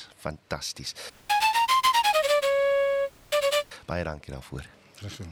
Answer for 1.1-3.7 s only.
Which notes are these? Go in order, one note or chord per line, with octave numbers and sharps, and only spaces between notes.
G#5
A5
A#5
C6
C6
A#5
G#5
D#5
C#5
D5
C#5
D5
C#5
D5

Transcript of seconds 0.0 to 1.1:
Fantasties.